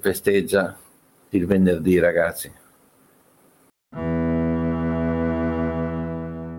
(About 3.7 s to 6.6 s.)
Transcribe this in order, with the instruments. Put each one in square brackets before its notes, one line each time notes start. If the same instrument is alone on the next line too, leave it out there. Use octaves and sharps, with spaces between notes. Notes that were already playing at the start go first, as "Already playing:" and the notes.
[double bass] E2 E3